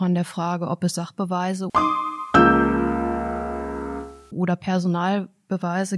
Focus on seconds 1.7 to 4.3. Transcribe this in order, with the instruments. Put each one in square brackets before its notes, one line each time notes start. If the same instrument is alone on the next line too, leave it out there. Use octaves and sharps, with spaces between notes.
[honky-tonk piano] C6 D6 D#6
[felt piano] C#2 A#3 E6 [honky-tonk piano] F3 G6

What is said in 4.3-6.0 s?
oder Personalbeweise